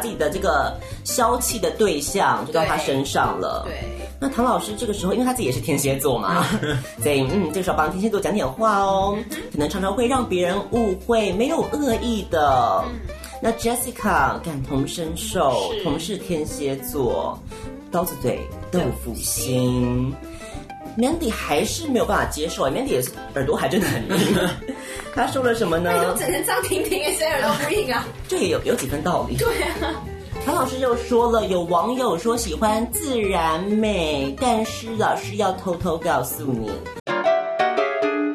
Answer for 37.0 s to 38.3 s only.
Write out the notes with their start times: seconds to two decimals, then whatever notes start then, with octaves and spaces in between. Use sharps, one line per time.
37.07 G3 A#3 F4 C#5 D5
37.24 G4 E5 F#5
37.59 A#3 F#4 G4 D#5 F#5
37.77 G4 G#4 C#5 E5 F5
38.02 D4 G#4